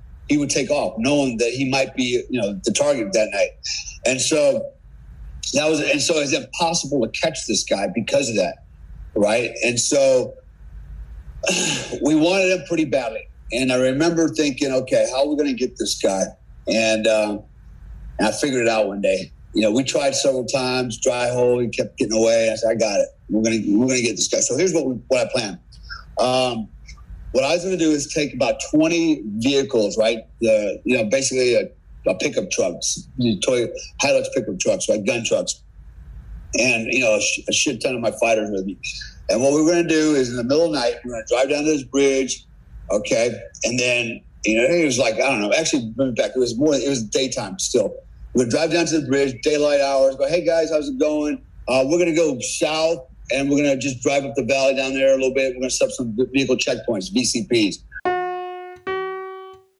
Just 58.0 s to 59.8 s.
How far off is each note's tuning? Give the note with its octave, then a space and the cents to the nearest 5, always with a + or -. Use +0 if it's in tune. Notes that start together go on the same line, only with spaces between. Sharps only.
F#4 -40
F#4 +45